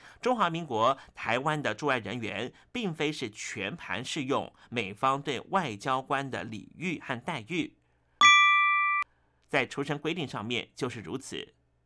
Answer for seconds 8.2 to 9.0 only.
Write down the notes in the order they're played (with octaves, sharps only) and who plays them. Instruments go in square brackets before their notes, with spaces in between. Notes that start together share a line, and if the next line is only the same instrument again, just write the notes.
[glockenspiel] D6 B6 D7